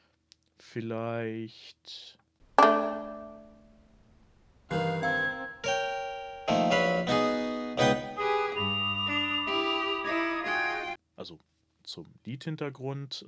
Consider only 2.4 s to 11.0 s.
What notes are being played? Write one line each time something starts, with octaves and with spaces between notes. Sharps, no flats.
A3 D4
G2 D#3 E3 F5 F#6 C7
C4 F5 A#5 E6 G#6
A#4 C#5 G5
D#3 F3 A3 A#3
A#1 F#3 B4 F5 B5
B3 D#4 F#4 G#4
C#2 B3 D#4 B4 F#5 G5
G4 G#4 B4 G#5 D#6
G2 B5 D6 D#6 F7
D4
E4 G4
D#4 E4 G#6
D#4 F4 F#4 G#4 G5 G#6